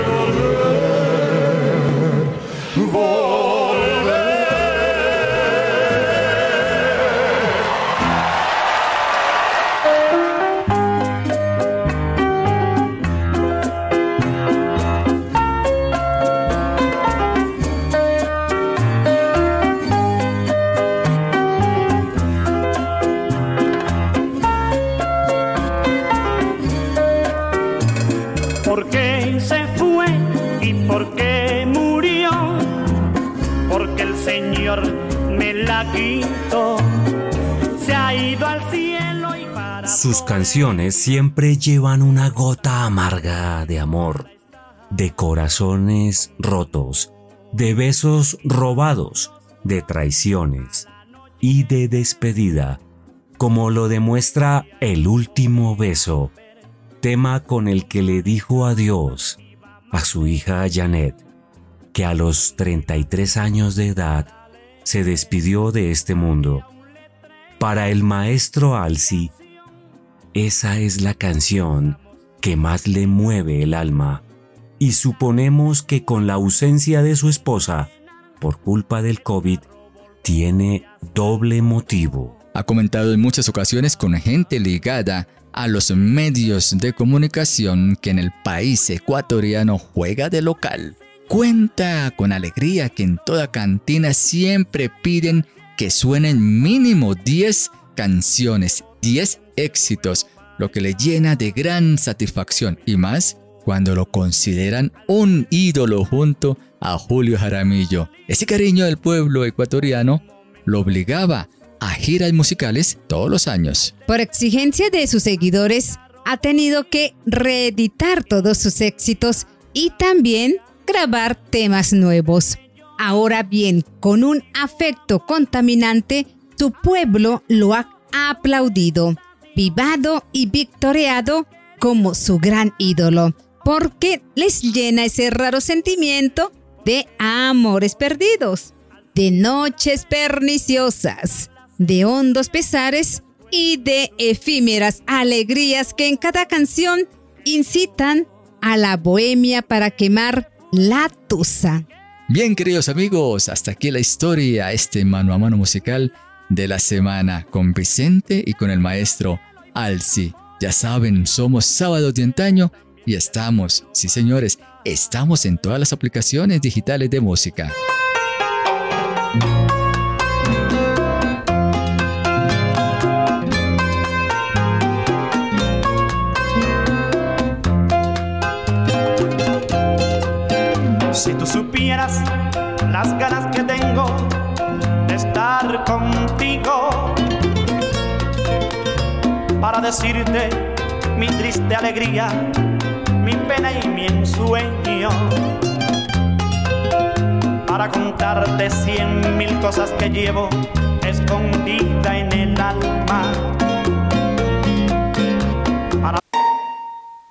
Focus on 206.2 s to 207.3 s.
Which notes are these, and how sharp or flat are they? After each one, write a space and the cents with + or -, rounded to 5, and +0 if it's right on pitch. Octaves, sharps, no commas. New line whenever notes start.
A#5 -10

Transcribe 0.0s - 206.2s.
volver, volver. La quitó. Se ha ido al cielo y para Sus canciones siempre llevan una gota amarga de amor, de corazones rotos, de besos robados, de traiciones y de despedida, como lo demuestra El último beso, tema con el que le dijo adiós a su hija Janet, que a los 33 años de edad se despidió de este mundo. Para el maestro Alci, esa es la canción que más le mueve el alma, y suponemos que con la ausencia de su esposa, por culpa del COVID, tiene doble motivo. Ha comentado en muchas ocasiones con gente ligada a los medios de comunicación que en el país ecuatoriano juega de local. Cuenta con alegría que en toda cantina siempre piden que suenen mínimo 10 canciones, 10 éxitos, lo que le llena de gran satisfacción y más cuando lo consideran un ídolo junto a Julio Jaramillo. Ese cariño del pueblo ecuatoriano lo obligaba a giras musicales todos los años. Por exigencia de sus seguidores, ha tenido que reeditar todos sus éxitos y también grabar temas nuevos. Ahora bien, con un afecto contaminante, su pueblo lo ha aplaudido, vivado y victoriado como su gran ídolo, porque les llena ese raro sentimiento de amores perdidos, de noches perniciosas, de hondos pesares y de efímeras alegrías que en cada canción incitan a la bohemia para quemar la tusa. Bien, queridos amigos, hasta aquí la historia, este mano a mano musical de la semana con Vicente y con el maestro Alci. Ya saben, somos sábados de antaño y estamos, sí señores, estamos en todas las aplicaciones digitales de música. Si tú supieras las ganas que tengo estar contigo para decirte mi triste alegría, mi pena y mi ensueño. Para contarte cien mil cosas que llevo escondida en el alma. Para